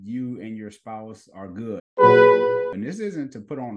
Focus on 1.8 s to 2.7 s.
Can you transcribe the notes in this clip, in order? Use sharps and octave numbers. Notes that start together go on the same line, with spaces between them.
A#2 F#3 G#4 B4